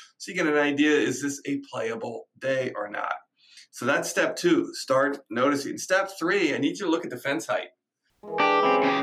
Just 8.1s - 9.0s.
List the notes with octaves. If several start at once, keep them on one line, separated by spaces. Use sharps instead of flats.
E3 G#3
D4 G4 G#4
F#3 G#3 C4 C#4 E4
C#3 G4